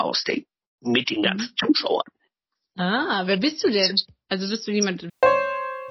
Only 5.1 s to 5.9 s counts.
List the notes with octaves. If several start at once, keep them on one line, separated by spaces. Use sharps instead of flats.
C5 C#5